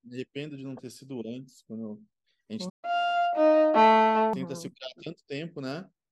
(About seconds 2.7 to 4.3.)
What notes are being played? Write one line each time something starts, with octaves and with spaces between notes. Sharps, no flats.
F5
D#4
A3